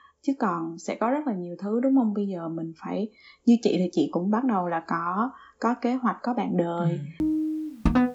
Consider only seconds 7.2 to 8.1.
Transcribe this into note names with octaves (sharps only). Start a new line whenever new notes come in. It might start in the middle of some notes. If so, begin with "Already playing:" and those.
Already playing: D#4
G#3
A#3
B3